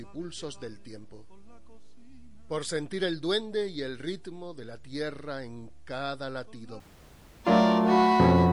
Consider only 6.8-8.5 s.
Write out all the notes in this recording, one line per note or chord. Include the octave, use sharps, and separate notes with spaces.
F#3 A3 D4 F4 A#4 D5
F#4 B5
F2 B2 C#4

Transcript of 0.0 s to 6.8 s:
pulsos del tiempo, por sentir el duende y el ritmo de la tierra en cada latido